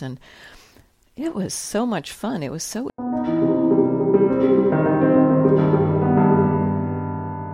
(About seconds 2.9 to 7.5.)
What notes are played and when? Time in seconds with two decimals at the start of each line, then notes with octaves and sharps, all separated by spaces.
2.98 B3
3.12 D#4
3.27 E3
3.42 C3
3.56 E3
3.71 G3
3.85 E3
4.00 G3
4.14 G3
4.29 C4
4.43 G3
4.57 G3
4.72 D#3
4.86 D#3
5.01 C4
5.15 C4
5.30 D#3
5.44 G3
5.58 G2
5.73 G3
5.88 D#3
6.02 B3
6.17 G2
6.31 G3
6.45 G2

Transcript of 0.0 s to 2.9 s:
and it was so much fun. It was so